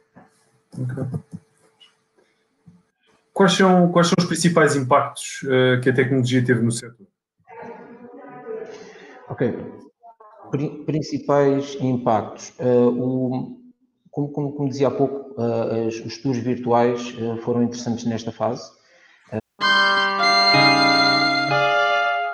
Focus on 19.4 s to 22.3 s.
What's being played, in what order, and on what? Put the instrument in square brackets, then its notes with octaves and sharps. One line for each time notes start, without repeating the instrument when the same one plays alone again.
[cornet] G3 [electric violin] C6 G6
[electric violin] F5 C7
[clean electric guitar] C#3 D#4 G#4
[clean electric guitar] G#4 [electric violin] D5 [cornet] F5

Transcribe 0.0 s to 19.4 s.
Okay. Quais são, quais são os principais impactos uh, que a tecnologia teve no setor? Ok. Principais impactos. Uh, o, como, como, como, dizia há pouco, uh, os tours virtuais foram interessantes nesta fase.